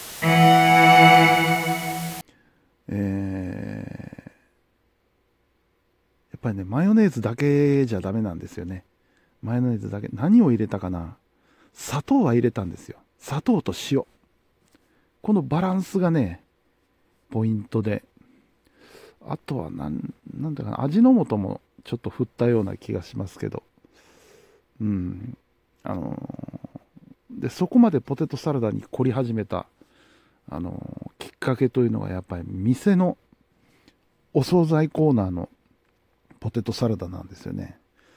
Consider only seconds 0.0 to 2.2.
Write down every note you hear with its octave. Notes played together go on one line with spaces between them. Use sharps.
E3 F#5